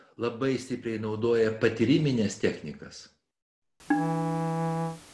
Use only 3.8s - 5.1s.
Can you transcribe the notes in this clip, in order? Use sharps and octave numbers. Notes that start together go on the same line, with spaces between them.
E3 D4